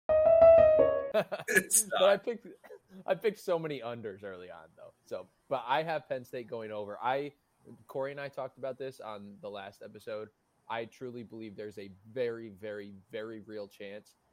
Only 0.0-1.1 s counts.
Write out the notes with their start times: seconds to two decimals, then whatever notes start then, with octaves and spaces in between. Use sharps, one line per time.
0.09 D#5
0.26 E5
0.42 E5
0.58 D#5
0.79 C#5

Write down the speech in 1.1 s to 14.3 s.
It's not But I picked I picked so many unders early on though. So, but I have Penn State going over. I Corey and I talked about this on the last episode. I truly believe there's a very, very, very real chance